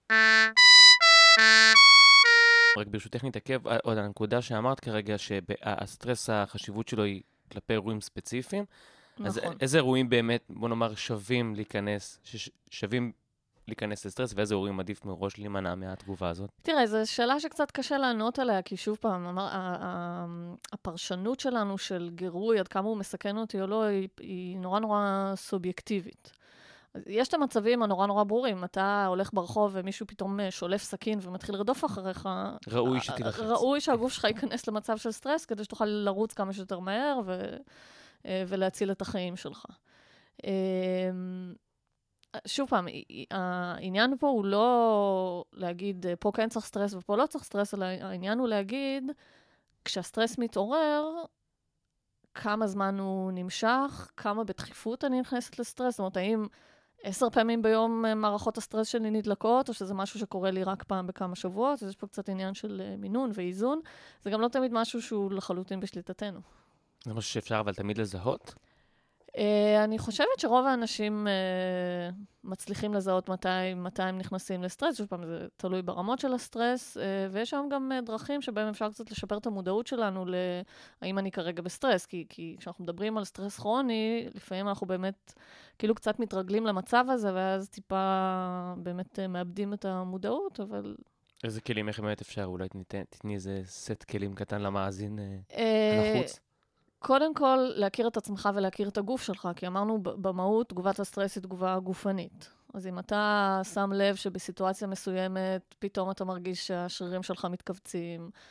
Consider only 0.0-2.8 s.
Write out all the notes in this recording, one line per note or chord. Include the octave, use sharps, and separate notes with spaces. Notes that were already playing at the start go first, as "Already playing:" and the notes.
A3
B5
E5
A3
C#6
A#4